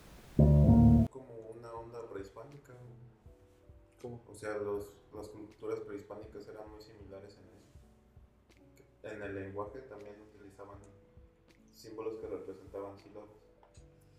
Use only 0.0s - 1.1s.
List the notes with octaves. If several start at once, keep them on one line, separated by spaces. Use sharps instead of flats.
D2
G#1 D2 A2 A#3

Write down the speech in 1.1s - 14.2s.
como una onda prehispánica. ¿Cómo? O sea, los, las culturas prehispánicas eran muy similares en eso. En el lenguaje también utilizaban símbolos que representaban sílabas.